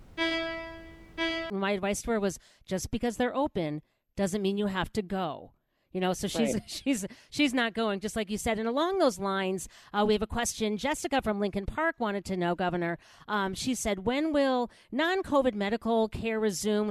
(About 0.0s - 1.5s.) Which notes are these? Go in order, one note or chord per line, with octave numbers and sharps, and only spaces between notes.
E4
E4